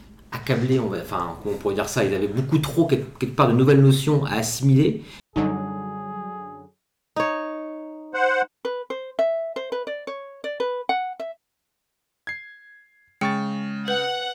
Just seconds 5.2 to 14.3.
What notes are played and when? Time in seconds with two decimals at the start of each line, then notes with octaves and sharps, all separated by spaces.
5.36 F#2 D3 F#3 G3 D4 D#4 G#4
7.16 D#4 C#5
8.14 C5 F#5
8.65 B4
8.90 C5
9.19 E5
9.56 C5
9.72 B4
9.87 D5
10.07 C#5
10.44 D5
10.60 B4
10.89 F#5
11.20 E5
12.27 G#6 C7
13.21 C#3 G#3 G5 C#6 A6 C#7
13.88 B4 F#5 G6 F#7